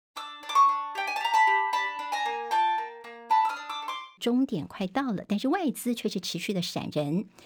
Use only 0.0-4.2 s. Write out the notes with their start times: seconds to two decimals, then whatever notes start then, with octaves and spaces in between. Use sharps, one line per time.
0.16 D4 D6 E6
0.43 D4
0.49 D6
0.55 C#6 D#6
0.69 D4
0.95 G4 G5
1.07 G#5
1.16 A5
1.21 G4 A#5
1.34 A5 B5
1.47 G4
1.73 D4 A5 B5
1.99 D4
2.12 G#5 A#5
2.26 A#3
2.51 F4 G5 A5
2.78 A#3
3.04 A#3
3.30 D4 A5 B5
3.45 E6
3.49 D#6 F6
3.57 D4
3.69 D6 E6
3.82 A4
3.88 C6 D6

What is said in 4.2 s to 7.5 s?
终点点快到了，但是外资却是持续的闪人。